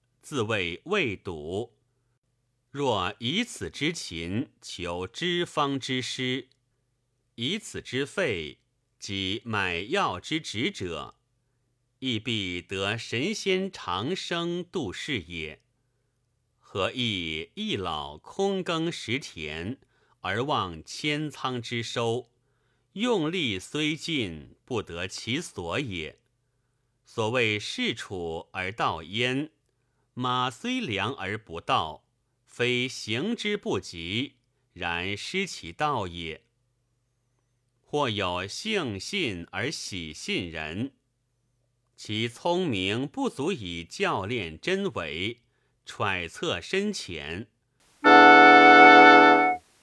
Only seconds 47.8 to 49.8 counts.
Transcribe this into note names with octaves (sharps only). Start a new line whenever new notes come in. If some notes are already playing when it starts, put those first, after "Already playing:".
E2 D4 A4 F#5